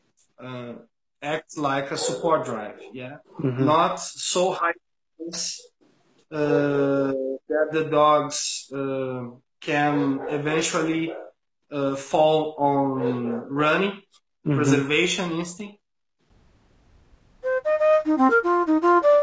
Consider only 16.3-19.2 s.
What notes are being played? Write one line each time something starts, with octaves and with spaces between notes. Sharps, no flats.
C5
D#5
D#5
D#4
C4
A#4
F4
D#4
F4
D5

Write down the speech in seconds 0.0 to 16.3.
uh, act like a support drive. Yeah, Mm-hmm. not so high that the dogs uh, can eventually uh, fall on running, mm-hmm. preservation instinct,